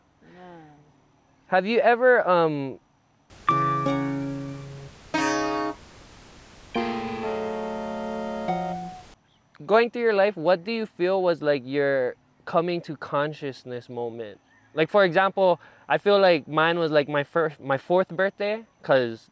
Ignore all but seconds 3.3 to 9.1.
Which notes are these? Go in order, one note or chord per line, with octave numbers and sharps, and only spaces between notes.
C#3 E3 D6
C#4 C#5 F#5 A#5
C#3 D#4
A3 A#3 F4 G#4 G5
F#3 A4 D#5 F5
F3 F#5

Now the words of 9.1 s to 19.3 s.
going through your life, what do you feel was like your coming to consciousness moment? Like for example, I feel like mine was like my first my fourth birthday cuz